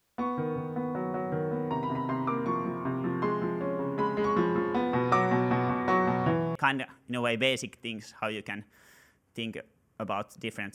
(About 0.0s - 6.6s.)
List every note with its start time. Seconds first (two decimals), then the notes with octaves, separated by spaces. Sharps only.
0.18 B3 C#6
0.37 D#3
0.56 D#3
0.76 B3
0.95 F#3
1.14 F#3
1.32 D#3
1.51 B3
1.71 C3 A#5
1.83 B5
1.89 C3
1.95 B5
2.09 C3 C6
2.27 A#3 D6
2.46 F3 C#6
2.66 F3
2.85 C3
3.04 F3
3.22 G#3 C6
3.42 F3
3.61 C#4
3.79 C#3
3.98 G#3 B5
4.17 G#3
4.24 C#6
4.36 F3
4.56 F3
4.74 B3
4.93 B2
5.12 F#3 D6
5.31 B2
5.51 B2
5.69 B2
5.88 F#3 C#6
6.07 B2
6.26 E3